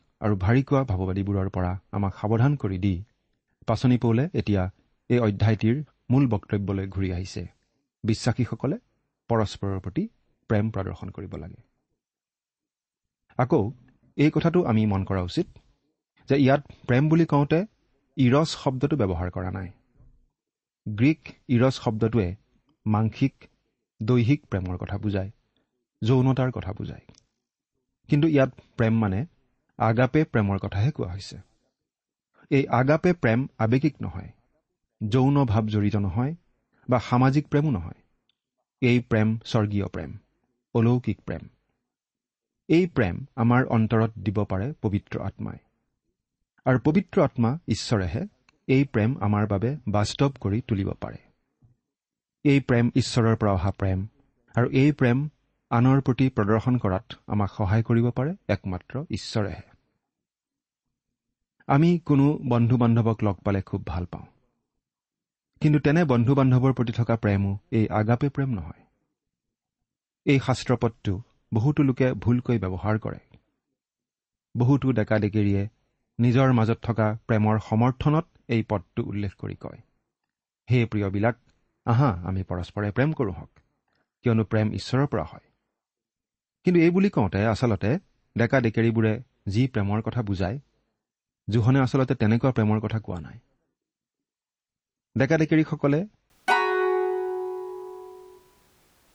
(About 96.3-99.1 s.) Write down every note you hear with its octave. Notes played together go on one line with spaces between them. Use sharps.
F#4 G#4 A#5 B5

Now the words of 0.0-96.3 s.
আৰু ভাৰী কোৱা ভাৱবাদীবোৰৰ পৰা আমাক সাৱধান কৰি দি পাচনি পৌলে এতিয়া এই অধ্যায়টিৰ মূল বক্তব্যলৈ ঘূৰি আহিছে। বিশ্বাসীসকলে পৰস্পৰৰ প্ৰতি প্ৰেম প্ৰদৰ্শন কৰিব লাগে। আকৌ এই কথাটো আমি মন কৰা উচিত যে ইয়াত প্ৰেম বুলি কওঁতে ইৰছ শব্দটো ব্যৱহাৰ কৰা নাই। গ্ৰীক ইৰছ শব্দটোৱে মাংসিক দৈহিক প্ৰেমৰ কথা বুজায় যৌনতাৰ কথা বুজায়। কিন্তু ইয়াত প্ৰেম মানে আগাপে প্ৰেমৰ কথাহে কোৱা হৈছে। এই আগাপে প্ৰেম আৱেগিক নহয় যৌন ভাৱ জড়িত নহয় বা সামাজিক প্ৰেমো নহয়। এই প্ৰেম স্বৰ্গীয় প্ৰেম অলৌকিক প্ৰেম। এই প্ৰেম আমাৰ অন্তৰত দিব পাৰে পবিত্ৰ আত্মাই। আৰু পবিত্ৰ আত্মা ঈশ্বৰেহে এই প্ৰেম আমাৰ বাবে বাস্তৱ কৰি তুলিব পাৰে। এই প্ৰেম ঈশ্বৰৰ পৰা অহা প্ৰেম আৰু এই প্ৰেম আনৰ প্ৰতি প্ৰদৰ্শন কৰাত আমাক সহায় কৰিব পাৰে একমাত্ৰ ঈশ্বৰেহে। আমি কোনো বন্ধু বান্ধৱক লগ পালে খুব ভাল পাওঁ। কিন্তু তেনে বন্ধু বান্ধৱৰ প্ৰতি থকা প্ৰেমো এই আগাপে প্ৰেম নহয়। এই শাস্ত্ৰপদটো বহুতো লোকে ভুলকৈ ব্যৱহাৰ কৰে। বহুতো ডেকা ডেকেৰীয়ে নিজৰ মাজত থকা প্ৰেমৰ সমৰ্থনত এই পদটো উল্লেখ কৰি কয়। হে প্ৰিয়বিলাক আহা আমি পৰস্পৰে প্ৰেম কৰোঁ হওক কিয়নো প্ৰেম ঈশ্বৰৰ পৰা হয়। কিন্তু এই বুলি কওঁতে আচলতে ডেকা ডেকেৰীবোৰে যি প্ৰেমৰ কথা বুজায় জোহনে আচলতে তেনেকুৱা প্ৰেমৰ কথা কোৱা নাই। ডেকা ডেকেৰীসকলে